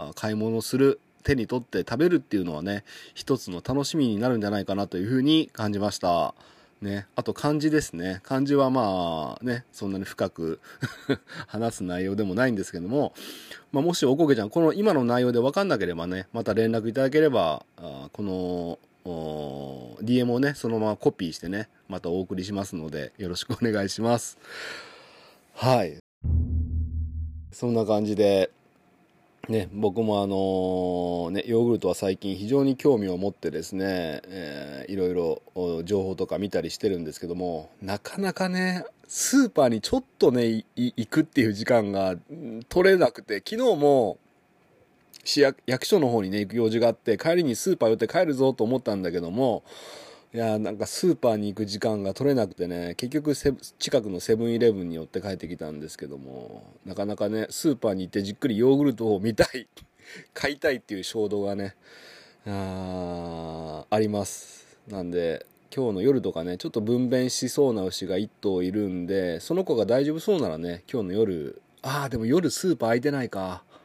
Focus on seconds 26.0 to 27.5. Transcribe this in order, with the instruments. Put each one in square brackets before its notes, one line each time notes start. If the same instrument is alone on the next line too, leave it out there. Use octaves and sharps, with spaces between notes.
[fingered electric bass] D#1 E2 A#2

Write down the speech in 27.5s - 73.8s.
そんな感じで、ね、僕もあのーね、ヨーグルトは最近非常に興味を持ってですね、えーいろいろ情報とか見たりしてるんですけども、なかなかね、スーパーにちょっとね、行くっていう時間が取れなくて、昨日も市役所の方にね、行く用事があって、帰りにスーパー寄って帰るぞと思ったんだけども、いやなんかスーパーに行く時間が取れなくてね、結局セ近くのセブンイレブンに寄って帰ってきたんですけども、なかなかね、スーパーに行ってじっくりヨーグルトを見たい、買いたいっていう衝動がね、あーあります。なんで、今日の夜とかね、ちょっと分娩しそうな牛が1頭いるんで、その子が大丈夫そうならね、今日の夜、ああ、でも夜スーパー空いてないか。